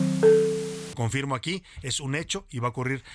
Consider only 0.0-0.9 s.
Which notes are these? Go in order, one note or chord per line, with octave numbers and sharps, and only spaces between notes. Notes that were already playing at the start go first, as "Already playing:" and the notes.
Already playing: D#3 F#3 C4
A4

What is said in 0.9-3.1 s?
confirmo aquí. Es un hecho y va a ocurrir